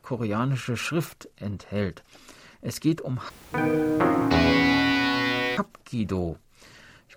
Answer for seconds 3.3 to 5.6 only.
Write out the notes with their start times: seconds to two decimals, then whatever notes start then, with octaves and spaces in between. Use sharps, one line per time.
3.54 D#3 B3 G5
4.00 F3 F#3 C4 C#4
4.31 E2 F#4 B4 F#5